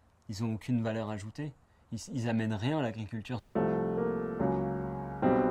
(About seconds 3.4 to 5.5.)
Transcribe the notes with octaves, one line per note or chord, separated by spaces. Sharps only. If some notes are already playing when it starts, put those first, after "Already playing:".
C2 C3 F3 A3
A#3
C#2 C#3 F#3
B1 B2 G3 C4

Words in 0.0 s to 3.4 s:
Ils n'ont aucune valeur ajoutée. Ils, ils amènent rien à l'agriculture.